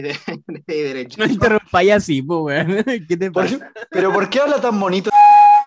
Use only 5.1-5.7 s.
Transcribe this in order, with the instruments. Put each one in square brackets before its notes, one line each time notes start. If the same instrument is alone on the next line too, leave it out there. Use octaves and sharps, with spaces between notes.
[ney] G#5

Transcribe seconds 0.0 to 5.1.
de- hay derecho. No interrumpáis así, pues, weón. ¿Qué te Por- pasa? pero ¿por qué habla tan bonito